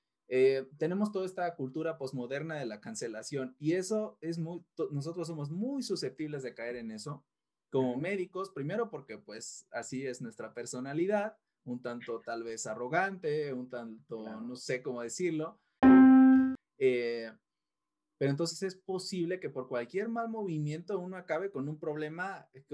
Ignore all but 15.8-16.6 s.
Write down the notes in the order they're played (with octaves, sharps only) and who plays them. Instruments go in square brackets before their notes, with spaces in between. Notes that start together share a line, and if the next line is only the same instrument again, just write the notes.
[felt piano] C4